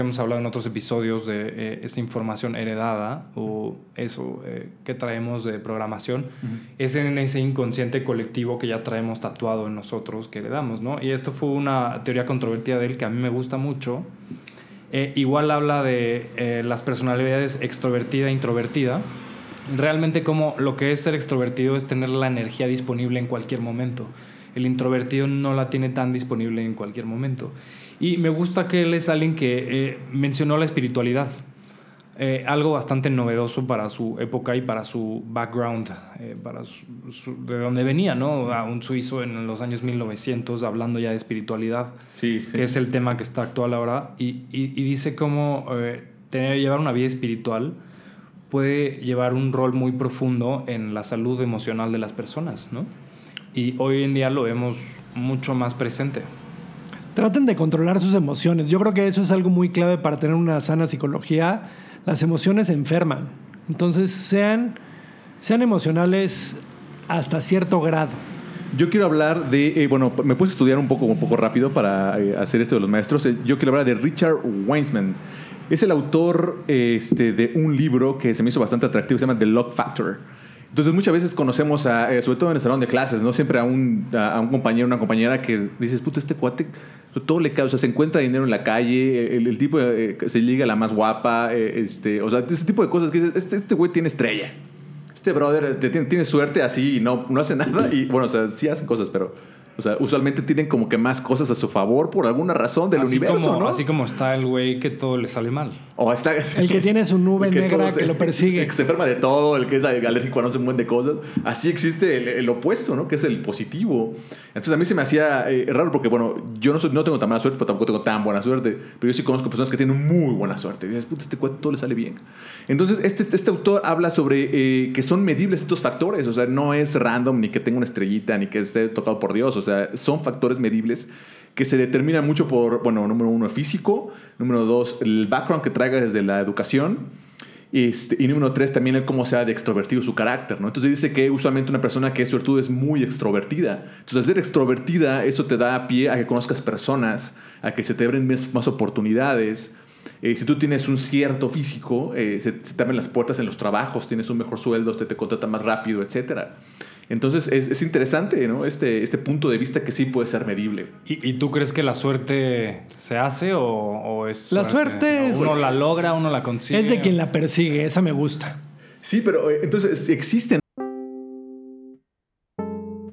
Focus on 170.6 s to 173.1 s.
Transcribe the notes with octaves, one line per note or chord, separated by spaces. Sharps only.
C4 G4
F#2 G#3 A4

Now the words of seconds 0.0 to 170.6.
hemos hablado en otros episodios de eh, esa información heredada o eso eh, que traemos de programación, es en ese inconsciente colectivo que ya traemos tatuado en nosotros que heredamos, ¿no? Y esto fue una teoría controvertida de él que a mí me gusta mucho. igual habla de las personalidades extrovertida e introvertida. Realmente como lo que es ser extrovertido es tener la energía disponible en cualquier momento el introvertido no la tiene tan disponible en cualquier momento. Y me gusta que él es alguien que eh, mencionó la espiritualidad. Eh, algo bastante novedoso para su época y para su background, eh, para de donde venía, ¿no? A un suizo en los años 1900 hablando ya de espiritualidad, sí, que es el tema que está actual ahora, y, y, dice cómo tener, llevar una vida espiritual puede llevar un rol muy profundo en la salud emocional de las personas, ¿no? Y hoy en día lo vemos mucho más presente. Traten de controlar sus emociones. Yo creo que eso es algo muy clave para tener una sana psicología. Las emociones enferman. Entonces sean, sean emocionales hasta cierto grado. Yo quiero hablar de, eh, bueno, me puse a estudiar un poco, un poco rápido para eh, hacer esto de los maestros. Eh, yo quiero hablar de Richard Weissman. Es el autor este, de un libro que se me hizo bastante atractivo, se llama The Lock Factor. Entonces muchas veces conocemos, a, eh, sobre todo en el salón de clases, ¿no? Siempre a un, a, un compañero, una compañera que dices, puta, este cuate, todo le causa, se encuentra dinero en la calle, el, tipo eh, se liga a la más guapa, eh, este, o sea, ese tipo de cosas que dices, este, este güey tiene estrella. Este brother tiene, tiene, suerte así y no, no hace nada. Y bueno, o sea, sí hacen cosas, pero o sea, usualmente tienen como que más cosas a su favor por alguna razón del universo, ¿no? Así como está el güey que todo le sale mal. O está el que tiene su nube negra que lo persigue. El que se enferma de todo, el que es alérgico a no sé un buen de cosas. Así existe el, opuesto, ¿no? Que es el positivo. Entonces a mí se me hacía eh, raro porque, bueno, yo no, soy, no tengo tan mala suerte, pero tampoco tengo tan buena suerte. Pero yo sí conozco personas que tienen muy buena suerte. Y dices, puta, este cuate todo le sale bien. Entonces, este, este autor habla sobre eh, que son medibles estos factores. O sea, no es random ni que tenga una estrellita ni que esté tocado por Dios. O sea, son factores medibles que se determinan mucho por, bueno, número uno, físico. Número dos, el background que traiga desde la educación. Este, y número tres, también el cómo sea de extrovertido su carácter, ¿no? Entonces dice que usualmente una persona que es suertudo es muy extrovertida. Entonces, ser extrovertida, eso te da pie a que conozcas personas, a que se te abren más, oportunidades. Eh, si tú tienes un cierto físico, eh, se, te abren las puertas en los trabajos, tienes un mejor sueldo, te, te contratan más rápido, etcétera. Entonces es, interesante, ¿no? Este, este punto de vista que sí puede ser medible. ¿Y, tú crees que la suerte se hace o, es... La suerte, es... Uno la logra, uno la consigue. Es de quien la persigue, esa me gusta. Sí, pero eh, entonces existen